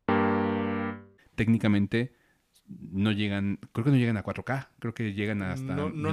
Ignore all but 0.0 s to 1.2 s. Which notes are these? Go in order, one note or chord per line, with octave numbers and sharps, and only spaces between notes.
G2 A#3 G4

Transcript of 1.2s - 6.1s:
Técnicamente no llegan, creo que no llegan a 4K, creo que llegan hasta no, no 1080.